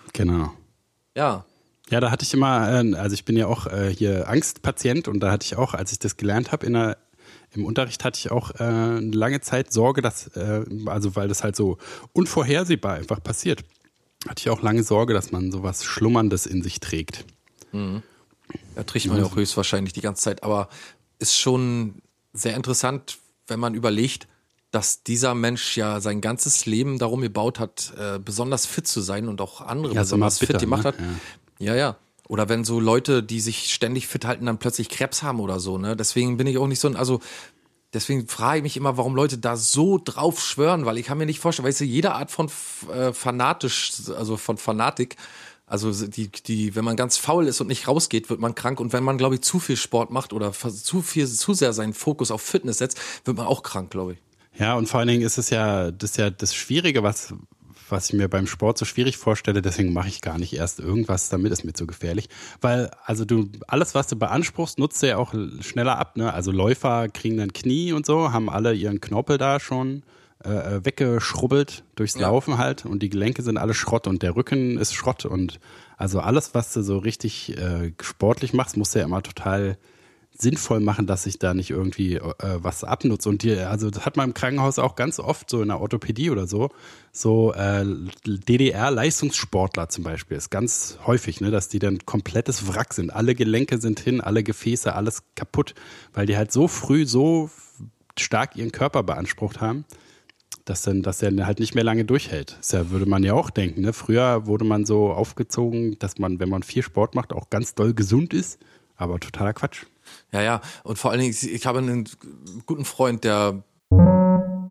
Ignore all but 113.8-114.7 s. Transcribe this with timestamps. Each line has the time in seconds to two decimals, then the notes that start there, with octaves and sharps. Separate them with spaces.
113.91 F#2
113.99 F3
114.06 F#3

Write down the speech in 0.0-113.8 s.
Genau. Ja. Ja, da hatte ich immer, äh, also ich bin ja auch äh, hier Angstpatient und da hatte ich auch, als ich das gelernt habe in der im Unterricht hatte ich auch äh, eine lange Zeit Sorge, dass, äh, also weil das halt so unvorhersehbar einfach passiert, hatte ich auch lange Sorge, dass man sowas Schlummerndes in sich trägt. Da trägt man ja auch höchstwahrscheinlich die ganze Zeit. Aber ist schon sehr interessant, wenn man überlegt, dass dieser Mensch ja sein ganzes Leben darum gebaut hat, äh, besonders fit zu sein und auch andere Ja, besonders bitter, fit gemacht ne? hat. Ja. ja, Oder wenn so Leute, die sich ständig fit halten, dann plötzlich Krebs haben oder so. Ne? Deswegen bin ich auch nicht so ein, also deswegen frage ich mich immer, warum Leute da so drauf schwören, weil ich kann mir nicht vorstellen, weißt du, jede Art von äh, fanatisch, also von Fanatik, also die, die, wenn man ganz faul ist und nicht rausgeht, wird man krank. Und wenn man, glaube ich, zu viel Sport macht oder zu viel, zu sehr seinen Fokus auf Fitness setzt, wird man auch krank, glaube ich. Ja, und vor allen Dingen ist es ja das, ist ja das Schwierige, was, was ich mir beim Sport so schwierig vorstelle, deswegen mache ich gar nicht erst irgendwas, damit ist mir zu gefährlich. Weil, also du, alles, was du beanspruchst, nutzt du ja auch schneller ab, ne? Also Läufer kriegen dann Knie und so, haben alle ihren Knorpel da schon äh, weggeschrubbelt durchs Ja. Laufen halt und die Gelenke sind alle Schrott und der Rücken ist Schrott und also alles, was du so richtig äh, sportlich machst, musst du ja immer total sinnvoll machen, dass ich da nicht irgendwie äh, was abnutze. Und die, also das hat man im Krankenhaus auch ganz oft, so in der Orthopädie oder so, so äh, DDR-Leistungssportler zum Beispiel, ist ganz häufig, ne, dass die dann komplettes Wrack sind. Alle Gelenke sind hin, alle Gefäße, alles kaputt, weil die halt so früh so stark ihren Körper beansprucht haben, dass dann, dass er halt nicht mehr lange durchhält. Das ja, würde man ja auch denken. Ne? Früher wurde man so aufgezogen, dass man, wenn man viel Sport macht, auch ganz doll gesund ist. Aber totaler Quatsch. Ja, ja. Und vor allen Dingen, ich habe einen guten Freund, der